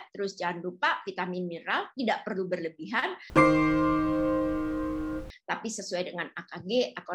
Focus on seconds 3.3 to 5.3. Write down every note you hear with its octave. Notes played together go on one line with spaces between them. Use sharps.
D#3 C5 D6 C7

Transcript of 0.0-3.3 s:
Terus jangan lupa vitamin mineral tidak perlu berlebihan,